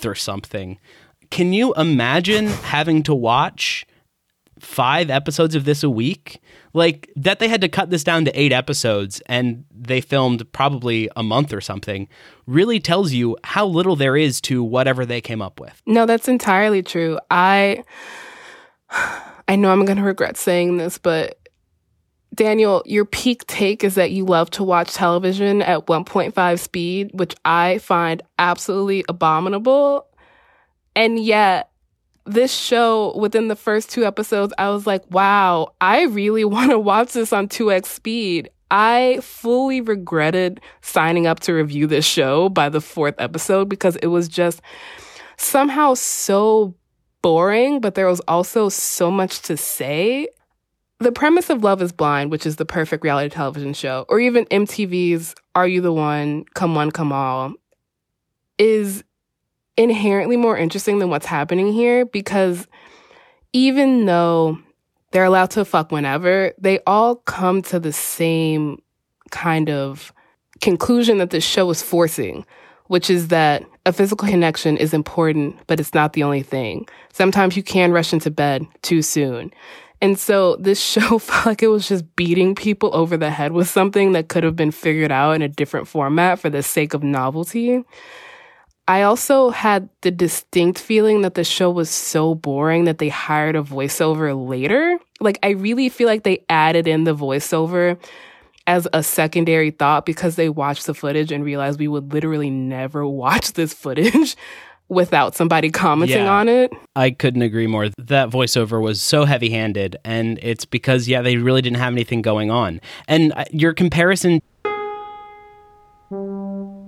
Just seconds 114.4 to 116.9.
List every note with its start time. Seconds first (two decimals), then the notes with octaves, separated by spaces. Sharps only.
114.65 G#4
116.11 G3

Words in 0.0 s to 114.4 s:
or something. Can you imagine having to watch five episodes of this a week? Like that they had to cut this down to eight episodes and they filmed probably a month or something really tells you how little there is to whatever they came up with. No, that's entirely true. I I know I'm going to regret saying this, but Daniel, your peak take is that you love to watch television at 1.5 speed, which I find absolutely abominable. And yet, this show, within the first two episodes, I was like, wow, I really want to watch this on 2x speed. I fully regretted signing up to review this show by the fourth episode because it was just somehow so boring, but there was also so much to say. The premise of Love is Blind, which is the perfect reality television show, or even MTV's Are You the One, Come One, Come All, is inherently more interesting than what's happening here because even though they're allowed to fuck whenever, they all come to the same kind of conclusion that the show is forcing, which is that a physical connection is important, but it's not the only thing. Sometimes you can rush into bed too soon. And so this show felt like it was just beating people over the head with something that could have been figured out in a different format for the sake of novelty. I also had the distinct feeling that the show was so boring that they hired a voiceover later. Like, I really feel like they added in the voiceover as a secondary thought because they watched the footage and realized we would literally never watch this footage without somebody commenting Yeah. on it. I couldn't agree more. That voiceover was so heavy handed, and it's because, yeah, they really didn't have anything going on. And uh, your comparison